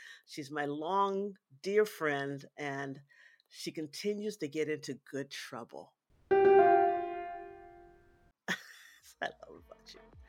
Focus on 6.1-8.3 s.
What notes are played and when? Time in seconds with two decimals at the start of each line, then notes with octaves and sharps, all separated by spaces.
6.31 G4
6.45 G4
6.59 F4